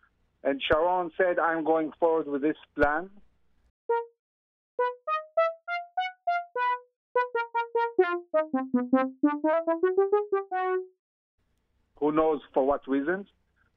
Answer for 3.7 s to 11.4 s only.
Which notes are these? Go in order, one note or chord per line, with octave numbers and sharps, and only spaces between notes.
A#4
B4
D#5
E5
F5
F#5
F5
B4
B4
A#4
A#4
A#4
F#4
F4
D#4
C4
B3
C4
D4
D#4
E4
E4
F#4
G4
G#4
G4
F#4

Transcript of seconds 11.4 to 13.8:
Who knows for what reasons?